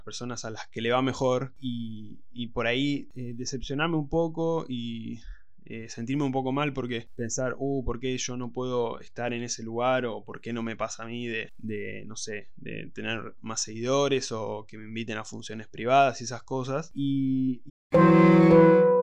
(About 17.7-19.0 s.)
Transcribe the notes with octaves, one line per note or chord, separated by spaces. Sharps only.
E3 F#3 C5
B4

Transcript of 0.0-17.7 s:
personas a las que le va mejor y, y por ahí decepcionarme un poco y eh, sentirme un poco mal porque pensar, uh, ¿por qué yo no puedo estar en ese lugar? O ¿por qué no me pasa a mí de, de, no sé, de tener más seguidores o que me inviten a funciones privadas y esas cosas? Y,